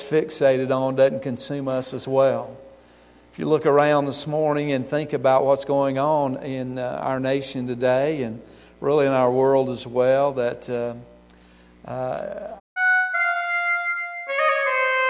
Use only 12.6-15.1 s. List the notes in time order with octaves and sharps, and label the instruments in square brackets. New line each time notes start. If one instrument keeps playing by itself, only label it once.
[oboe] F#5
F5
C#5
D#5
C#5
C5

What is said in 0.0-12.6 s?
fixated on doesn't consume us as well. If you look around this morning and think about what's going on in uh, our nation today and really in our world as well, that uh, uh,